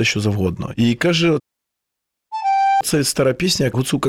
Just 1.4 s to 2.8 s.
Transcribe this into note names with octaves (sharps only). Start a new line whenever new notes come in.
A5
G5